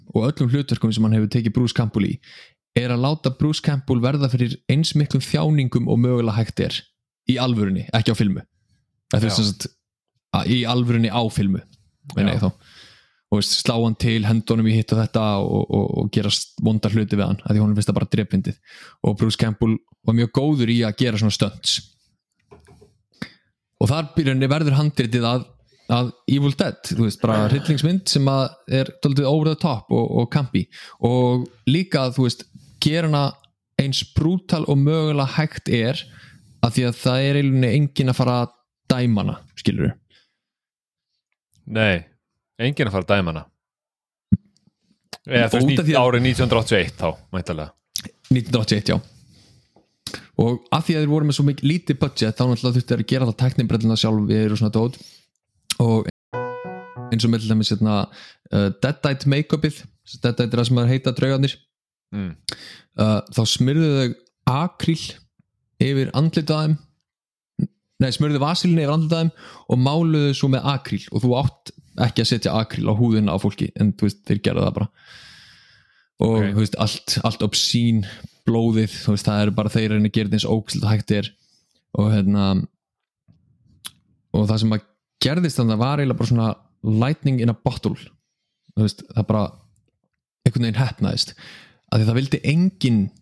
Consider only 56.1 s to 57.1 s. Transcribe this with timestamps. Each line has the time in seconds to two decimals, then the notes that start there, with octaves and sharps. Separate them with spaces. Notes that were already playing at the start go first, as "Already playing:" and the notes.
56.33 B2 B4
56.64 F#3
56.96 B2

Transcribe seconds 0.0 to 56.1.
og öllum hlutverkum sem hann hefur tekið Bruce Campbell í er að láta Bruce Campbell verða fyrir eins miklum þjáningum og mögulega hægt er í alvörunni, ekki á filmu. Þetta er sagt að- í alvörunni á filmu þá. Og veist, slá hann til hendunum í hitt og þetta og, og, og gera vondar hluti við hann því honum finnst það bara drepfindið og Bruce Campbell var mjög góður í að gera svona stunts. Og þar byrjunni verður handritið að, að Evil Dead, þú veist, bara hryllingsmynd sem að er doldið over the top og, og campi og líka þú veist, gera hana eins brútal og mögulega hægt er að því að það er eiginlega engin að fara að dæma hana, skilur Nei, enginn að fara að dæma hana. Eða þú af veist, árið 1981 þá, mæntalega 1981, já. Og að því að þeir voru með svo mikið lítið budget þá náttúrulega þurfti þeir að gera það teknibrellina sjálf við og svona dót. Og